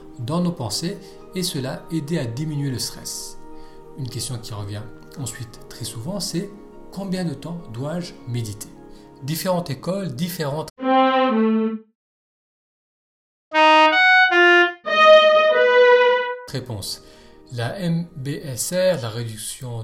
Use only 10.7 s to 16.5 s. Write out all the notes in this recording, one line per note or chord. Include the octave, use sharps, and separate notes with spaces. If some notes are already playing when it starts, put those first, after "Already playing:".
C4
A3
D#4
F#5
F4
D#5
B4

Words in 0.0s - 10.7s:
dans nos pensées et cela aidait à diminuer le stress. Une question qui revient ensuite très souvent, c'est combien de temps dois-je méditer? Différentes écoles, différentes